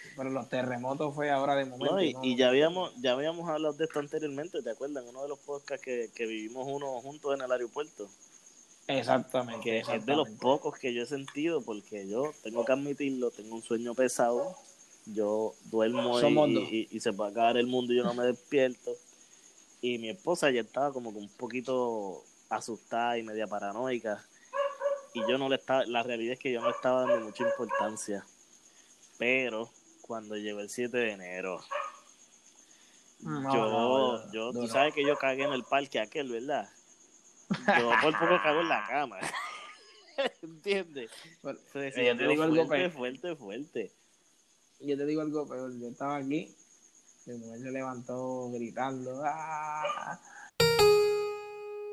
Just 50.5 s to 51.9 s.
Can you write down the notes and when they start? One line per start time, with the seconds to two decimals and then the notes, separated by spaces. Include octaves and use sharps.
50.60 A#4
50.79 G#4